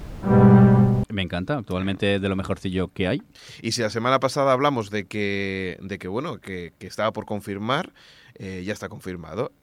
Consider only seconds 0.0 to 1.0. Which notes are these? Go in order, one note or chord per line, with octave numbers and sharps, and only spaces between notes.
G#2 B2 G3